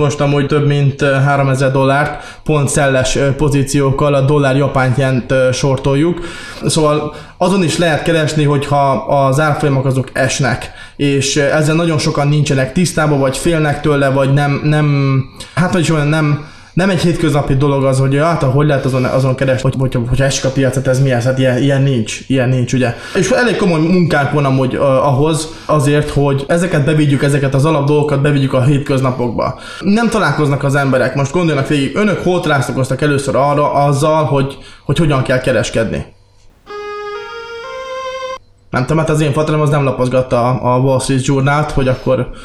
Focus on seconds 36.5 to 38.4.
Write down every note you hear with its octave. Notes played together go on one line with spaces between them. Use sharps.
G#4
A#4
C5